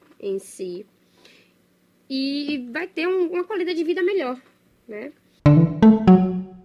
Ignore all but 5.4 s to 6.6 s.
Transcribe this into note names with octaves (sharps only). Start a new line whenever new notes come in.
D3
E3
A3
F#3